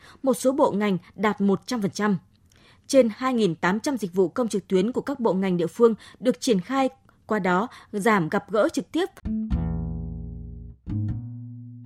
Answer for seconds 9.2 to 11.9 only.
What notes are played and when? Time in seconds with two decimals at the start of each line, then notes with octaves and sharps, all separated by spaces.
9.25 A3
9.50 A#1 E2
10.87 G#2 A3
11.08 A#2 B3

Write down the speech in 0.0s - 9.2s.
một số bộ ngành đạt 100%. Trên 2.800 dịch vụ công trực tuyến của các bộ ngành địa phương được triển khai, qua đó giảm gặp gỡ trực tiếp